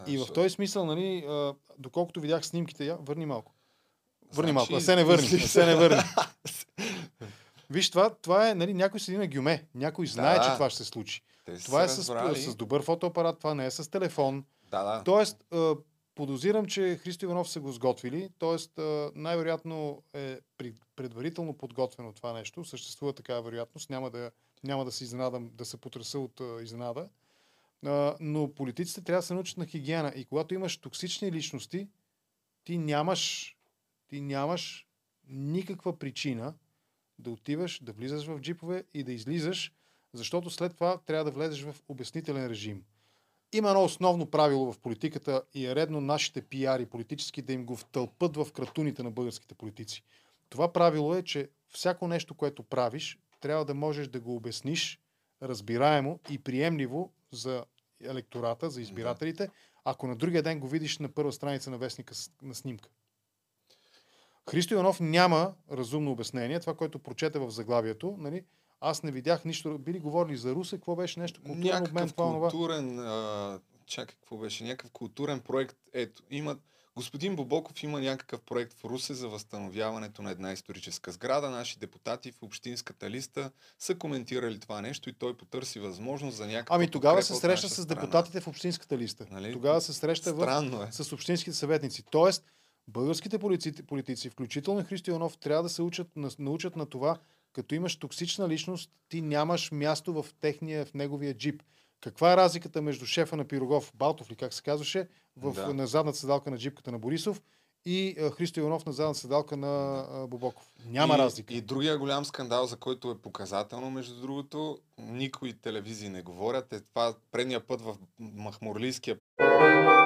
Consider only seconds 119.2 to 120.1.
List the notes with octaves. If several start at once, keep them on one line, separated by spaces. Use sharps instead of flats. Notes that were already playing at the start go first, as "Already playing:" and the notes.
D#2 C#3 B4
D#3 G4
B4 G5 D6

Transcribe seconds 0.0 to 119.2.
и в този смисъл, нали, доколкото видях снимките, я, върни малко. Върни значи... малко, а се не върни, а се не върни. Виж, това, това е, нали, някой седи на гюме. Някой знае, да, че това ще се случи. Това е с, с добър фотоапарат, това не е с телефон. Да, да. Тоест, Подозирам, че Христо Иванов са го сготвили, т.е. най-вероятно е предварително подготвено това нещо. Съществува такава вероятност. Няма да, няма да се изненадам, да се потряса от изненада. Но политиците трябва да се научат на хигиена. И когато имаш токсични личности, ти нямаш, ти нямаш никаква причина да отиваш, да влизаш в джипове и да излизаш, защото след това трябва да влезеш в обяснителен режим. Има едно основно правило в политиката и е редно нашите пиари политически да им го втълпат в кратуните на българските политици. Това правило е, че всяко нещо, което правиш, трябва да можеш да го обясниш разбираемо и приемливо за електората, за избирателите, ако на другия ден го видиш на първа страница на вестника на снимка. Христо Иванов няма разумно обяснение. Това, което прочете в заглавието, нали, аз не видях нищо. Били говорили за Русе, какво беше нещо културен обмен, Някакъв това, онова. културен, а, чакай, какво беше? Някакъв културен проект. Ето, има, господин Бобоков има някакъв проект в Русе за възстановяването на една историческа сграда. Наши депутати в общинската листа са коментирали това нещо и той потърси възможност за някаква Ами тогава се среща с страна. депутатите в общинската листа. Нали? Тогава се среща Странно в, е. с общинските съветници. Тоест, българските политици, политици включително Христо Иванов, трябва да се учат, на- научат на това, като имаш токсична личност, ти нямаш място в техния, в неговия джип. Каква е разликата между шефа на Пирогов, Балтов ли как се казваше, в, Да. на задната седалка на джипката на Борисов и Христо Иванов на задната седалка на Бобоков? Няма и, разлика. И другия голям скандал, за който е показателно, между другото, никои телевизии не говорят. Е това предния път в Махмурлийския